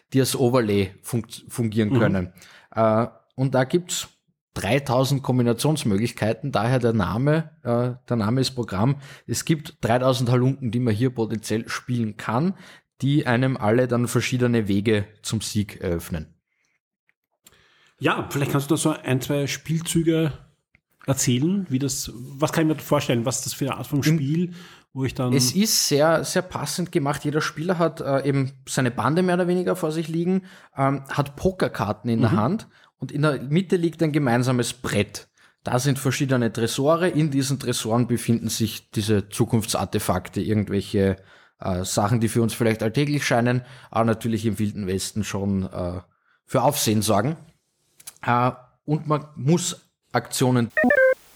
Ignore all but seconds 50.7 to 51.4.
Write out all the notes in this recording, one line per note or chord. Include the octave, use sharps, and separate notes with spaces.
D#5
B3
D5
C5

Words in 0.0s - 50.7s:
die als Overlay fun fungieren mhm. können. Äh, und da gibt's 3000 Kombinationsmöglichkeiten, daher der Name, äh, der Name ist Programm. Es gibt 3000 Halunken, die man hier potenziell spielen kann, die einem alle dann verschiedene Wege zum Sieg eröffnen. Ja, vielleicht kannst du da so ein, zwei Spielzüge erzählen, wie das, was kann ich mir vorstellen, was das für eine Art von Spiel, wo ich dann. Es ist sehr, sehr passend gemacht. Jeder Spieler hat äh, eben seine Bande mehr oder weniger vor sich liegen, ähm, hat Pokerkarten in mhm. der Hand und in der Mitte liegt ein gemeinsames Brett. Da sind verschiedene Tresore. In diesen Tresoren befinden sich diese Zukunftsartefakte, irgendwelche äh, Sachen, die für uns vielleicht alltäglich scheinen, aber natürlich im Wilden Westen schon äh, für Aufsehen sorgen. Äh, und man muss Aktionen